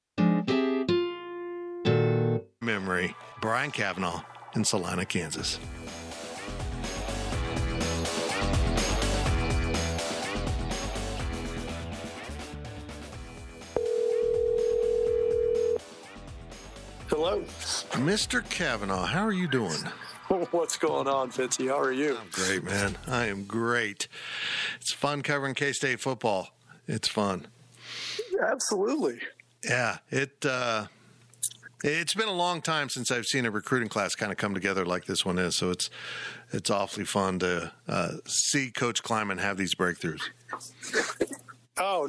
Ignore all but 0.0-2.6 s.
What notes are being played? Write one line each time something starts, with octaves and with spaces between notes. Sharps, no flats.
F3 G#3 D4 D#4
C4 G4 G#4 C#5 E5 A5
F4
A#2 D#3 F#4 A4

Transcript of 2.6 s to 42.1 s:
memory, Brian Kavanagh in Salina, Kansas. Hello. Mr. Kavanagh, how are you doing? What's going on, Fitzy? How are you? I'm great, man. I am great. It's fun covering K State football. It's fun. Absolutely. Yeah, it uh, it's been a long time since I've seen a recruiting class kind of come together like this one is. So it's it's awfully fun to uh, see Coach Klieman have these breakthroughs. Oh,